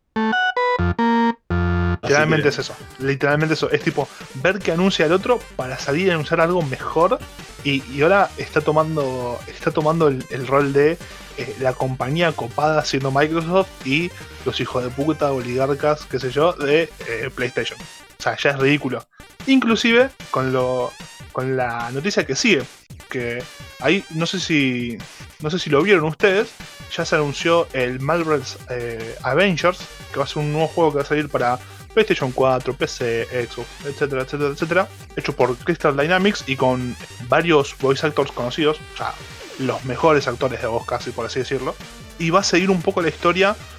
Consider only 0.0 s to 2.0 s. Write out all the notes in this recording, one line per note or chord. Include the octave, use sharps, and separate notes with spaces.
A3
F#5
B4
F2
A#3
F2